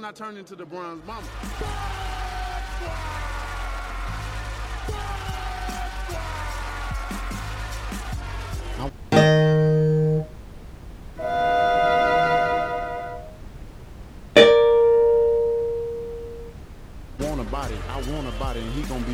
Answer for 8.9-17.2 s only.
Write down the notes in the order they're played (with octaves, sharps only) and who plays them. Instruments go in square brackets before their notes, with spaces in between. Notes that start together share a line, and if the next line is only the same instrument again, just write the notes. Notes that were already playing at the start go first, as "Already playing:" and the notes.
[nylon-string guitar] D#3 D#5
[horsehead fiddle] B4 F5 [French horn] D#5
[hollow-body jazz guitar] A#4 D5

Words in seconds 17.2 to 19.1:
want a body. I want a body, and he gonna be